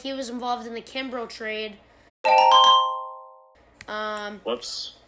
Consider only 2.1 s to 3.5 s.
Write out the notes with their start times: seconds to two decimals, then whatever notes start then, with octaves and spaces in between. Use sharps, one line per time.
2.24 C5 D#5 G5 A5
2.38 A#5
2.52 C6
2.64 C6